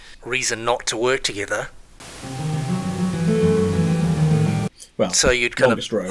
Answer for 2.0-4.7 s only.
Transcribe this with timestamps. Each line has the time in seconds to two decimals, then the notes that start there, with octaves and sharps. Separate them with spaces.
2.23 C3
2.39 D#3
2.53 C3
2.68 F#3
2.82 G2
2.98 F#3
3.13 E3
3.27 A3
3.42 F#2
3.56 F#3
3.73 E3
3.87 G3
4.01 D#2
4.17 D#3
4.31 A2
4.46 G3